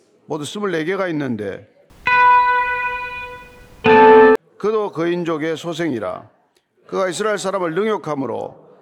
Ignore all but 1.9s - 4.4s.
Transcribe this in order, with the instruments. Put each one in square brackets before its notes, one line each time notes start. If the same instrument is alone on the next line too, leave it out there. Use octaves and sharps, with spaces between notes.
[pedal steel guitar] B4
[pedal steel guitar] B3 C4 D5 [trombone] A4